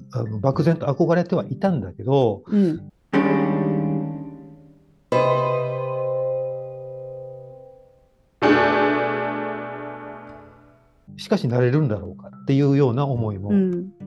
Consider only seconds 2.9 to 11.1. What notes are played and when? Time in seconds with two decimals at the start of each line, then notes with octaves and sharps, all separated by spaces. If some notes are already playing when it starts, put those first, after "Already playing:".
3.13 D#2 G3 G#3 C#4 D4
5.12 C3 B4 C5 D#5
8.42 B2 A3 D4 G#4